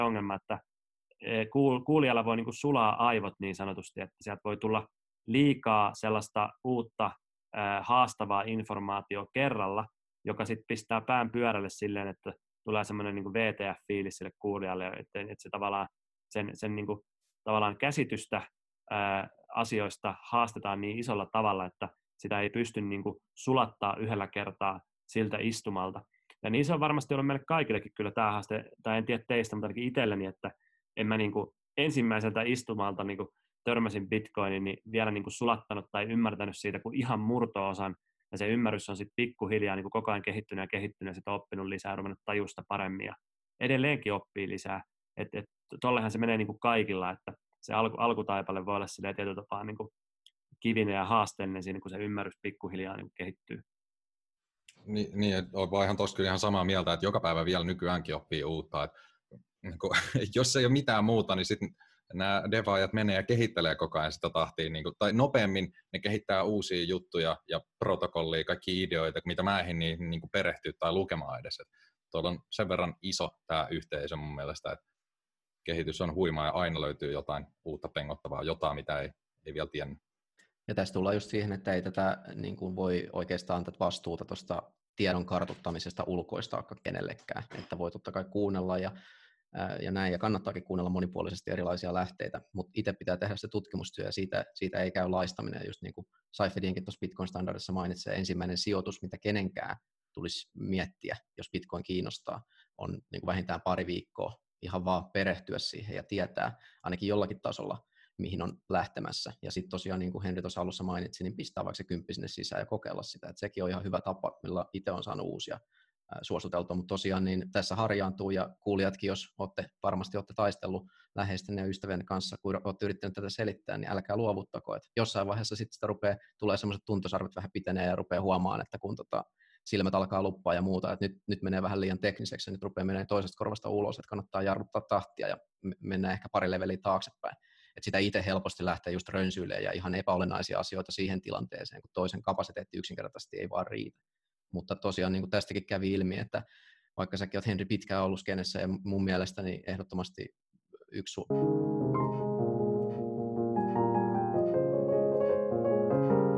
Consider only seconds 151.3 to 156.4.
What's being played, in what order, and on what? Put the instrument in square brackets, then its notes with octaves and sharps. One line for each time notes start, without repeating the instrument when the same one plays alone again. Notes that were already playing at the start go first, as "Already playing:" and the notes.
Already playing: [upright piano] C#3 G#3
D#3
G#3
C3
C6
G#3 A#5
G#3
A#2
G#3
A#2
A#2
A#2
A#2
G3 G#5
A#2 A#5
G3 G#5
G3 G5
F3 D#5
C#3 C5
G#3 C#5
C#5
G#3 D#5
G#3 C5
C#5
G#3 C5
A#2
C#5
G#3
C#3 C5
G3 A#4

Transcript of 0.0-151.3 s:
ongelma, että eh, kuulijalla voi niin kuin sulaa aivot niin sanotusti, että sieltä voi tulla liikaa sellaista uutta eh, haastavaa informaatio kerralla, joka sitten pistää pään pyörälle silleen, että tulee semmoinen niin VTF-fiilis sille kuulijalle, että, että se tavallaan sen, sen niin kuin, tavallaan käsitystä ää, asioista haastetaan niin isolla tavalla, että sitä ei pysty niin kuin, sulattaa yhdellä kertaa siltä istumalta. Ja niin se on varmasti ollut meille kaikillekin kyllä tämä haaste, tai en tiedä teistä, mutta ainakin itselleni, että en mä niin kuin, ensimmäiseltä istumalta niin kuin, törmäsin Bitcoinin, niin vielä niin kuin, sulattanut tai ymmärtänyt siitä kuin ihan murto-osan ja se ymmärrys on sitten pikkuhiljaa niin kuin koko ajan kehittynyt ja kehittynyt ja sitä oppinut lisää, ruvennut tajusta paremmin ja edelleenkin oppii lisää. Että et, tollehan se menee niin kuin kaikilla, että se alku, alkutaipale voi olla silleen tietyllä tapaa niin kivinen ja haasteellinen siinä, kun se ymmärrys pikkuhiljaa niin kuin kehittyy. Niin, niin olen ihan tuossa kyllä ihan samaa mieltä, että joka päivä vielä nykyäänkin oppii uutta. Että, niin kuin, jos ei ole mitään muuta, niin sitten nämä devaajat menee ja kehittelee koko ajan sitä tahtia, niin kuin, tai nopeammin ne kehittää uusia juttuja ja protokollia, kaikki ideoita, mitä mä en niin, niin kuin perehtyä tai lukemaan edes. Et tuolla on sen verran iso tämä yhteisö mun mielestä, että kehitys on huimaa ja aina löytyy jotain uutta pengottavaa, jotain, mitä ei, ei vielä tiennyt. Ja tässä tullaan just siihen, että ei tätä niin kuin voi oikeastaan tätä vastuuta tuosta tiedon kartuttamisesta ulkoistaa kenellekään, että voi totta kai kuunnella ja ja näin, ja kannattaakin kuunnella monipuolisesti erilaisia lähteitä, mutta itse pitää tehdä se tutkimustyö, ja siitä, siitä ei käy laistaminen, just niin kuin Seifedinkin tuossa Bitcoin-standardissa mainitsee, ensimmäinen sijoitus, mitä kenenkään tulisi miettiä, jos Bitcoin kiinnostaa, on niin kuin vähintään pari viikkoa ihan vaan perehtyä siihen ja tietää ainakin jollakin tasolla, mihin on lähtemässä. Ja sitten tosiaan, niin kuin Henri tuossa alussa mainitsi, niin pistää vaikka se kymppi sinne sisään ja kokeilla sitä. Et sekin on ihan hyvä tapa, millä itse on saanut uusia suositeltua, mutta tosiaan niin tässä harjaantuu ja kuulijatkin, jos olette, varmasti olette taistellut läheisten ja ystävien kanssa, kun olette yrittäneet tätä selittää, niin älkää luovuttako, että jossain vaiheessa sitten sitä rupeaa, tulee semmoiset tuntosarvet vähän pitenee ja rupeaa huomaan, että kun tota, silmät alkaa luppaa ja muuta, että nyt, nyt menee vähän liian tekniseksi ja nyt rupeaa menee toisesta korvasta ulos, että kannattaa jarruttaa tahtia ja mennä ehkä pari leveliä taaksepäin. Että sitä itse helposti lähtee just rönsyilemään ja ihan epäolennaisia asioita siihen tilanteeseen, kun toisen kapasiteetti yksinkertaisesti ei vaan riitä. Mutta tosiaan niin kuin tästäkin kävi ilmi, että vaikka säkin olet Henri pitkään ollut skenessä ja mun mielestäni ehdottomasti yksi